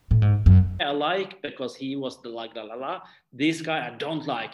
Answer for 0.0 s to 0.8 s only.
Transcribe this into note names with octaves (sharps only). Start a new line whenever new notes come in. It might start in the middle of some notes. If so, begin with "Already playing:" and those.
A2
G#2
F#2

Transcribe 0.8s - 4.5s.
i like because he was the like la la la. This guy i don't like.